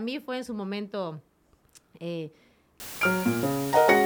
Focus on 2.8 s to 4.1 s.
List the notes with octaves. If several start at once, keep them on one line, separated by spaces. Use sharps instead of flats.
F#3 F6 D7
A#2
C#3
A#4 D#5 F#5 A#5
G#3 C#4 F#4 F#5 A#6 C#7